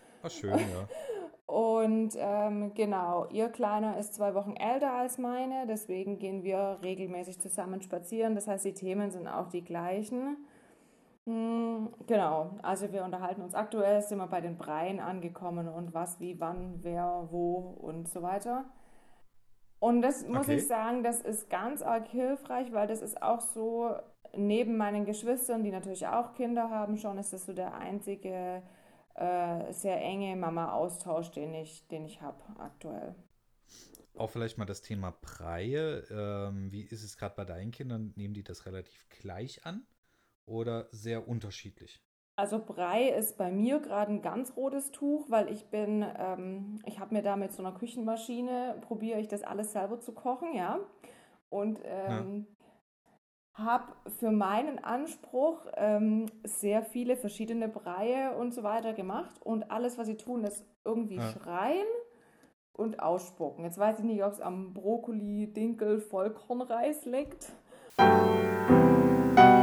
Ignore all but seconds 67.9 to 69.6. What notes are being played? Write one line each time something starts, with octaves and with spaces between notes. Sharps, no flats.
G2 F#3 A3 G5
E2 C3 E3 G3
B2 G3 F#5